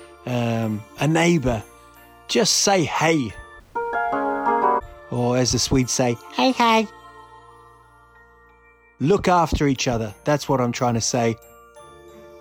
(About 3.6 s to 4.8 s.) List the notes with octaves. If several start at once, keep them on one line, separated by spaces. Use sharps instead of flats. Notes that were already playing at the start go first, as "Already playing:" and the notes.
A#4
F5 G#5
G#3 C#4
A#3 G#4
G3 F#4